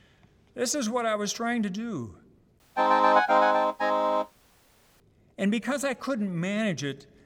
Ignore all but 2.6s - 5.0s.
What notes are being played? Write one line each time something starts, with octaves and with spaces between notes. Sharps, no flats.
G#3 C4 D#4 G5 A5
G5 A5
G5 A5
F#5 G#5
G#3 C4 D#4 F5 G5
F#5 G#5
G5 A5
G#3 C4 D#4 G#5 A#5